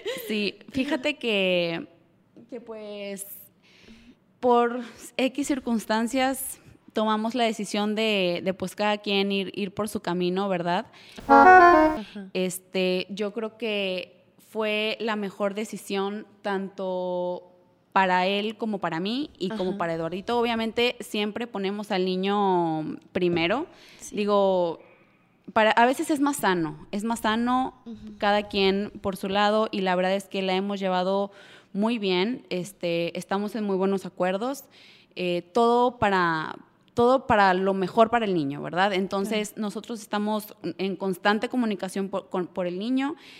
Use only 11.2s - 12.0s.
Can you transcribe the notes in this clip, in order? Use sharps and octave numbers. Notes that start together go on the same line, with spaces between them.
A#3 C#4
F#4
F4
D#4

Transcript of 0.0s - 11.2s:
Sí, fíjate que, que pues por X circunstancias tomamos la decisión de, de pues cada quien ir, ir por su camino, ¿verdad?